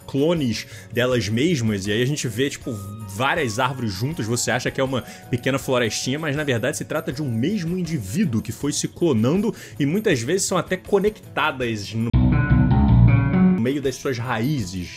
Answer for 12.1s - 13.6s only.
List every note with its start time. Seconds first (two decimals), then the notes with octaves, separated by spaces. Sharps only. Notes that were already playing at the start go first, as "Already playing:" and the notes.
12.13 B1
12.32 D3
12.50 B1
12.71 C#2
12.88 A#1
13.07 C#3
13.33 F#3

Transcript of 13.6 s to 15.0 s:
meio das suas raízes.